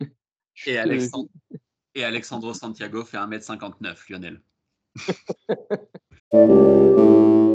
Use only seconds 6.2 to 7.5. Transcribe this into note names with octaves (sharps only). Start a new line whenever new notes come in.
A2 D5
C#2 G4
A2